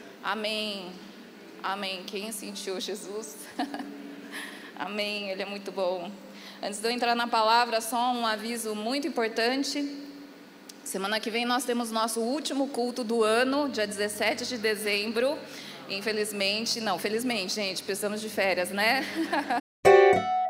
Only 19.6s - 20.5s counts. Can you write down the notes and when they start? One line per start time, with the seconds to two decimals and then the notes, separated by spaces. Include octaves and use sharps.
19.85 F#4 G4 C5 D5 F#5 G5
20.13 E5 F#5